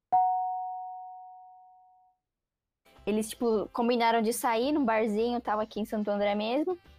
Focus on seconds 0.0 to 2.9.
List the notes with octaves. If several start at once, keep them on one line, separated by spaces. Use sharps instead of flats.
F#5 A#5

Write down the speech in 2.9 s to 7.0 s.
Eles, tipo, combinaram de sair num barzinho, tava aqui em Santo André mesmo.